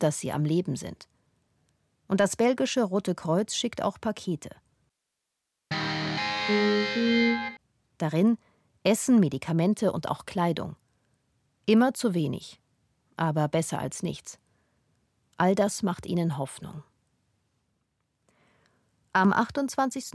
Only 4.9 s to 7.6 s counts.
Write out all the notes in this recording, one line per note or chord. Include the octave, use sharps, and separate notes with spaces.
D#3 G3
C5 G#5
G#3
A#3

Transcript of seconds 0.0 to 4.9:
dass sie am Leben sind. Und das belgische Rote Kreuz schickt auch Pakete.